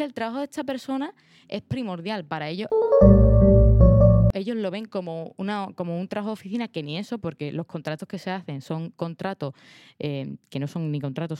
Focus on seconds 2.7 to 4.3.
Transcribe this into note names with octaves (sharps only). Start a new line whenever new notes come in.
A4
A#4
C#5
A#1 A2 G3 D5
A#1 A2 G3
A#1 A2 F3 C#5
D5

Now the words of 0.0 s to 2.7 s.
el trabajo de esta persona es primordial para ellos.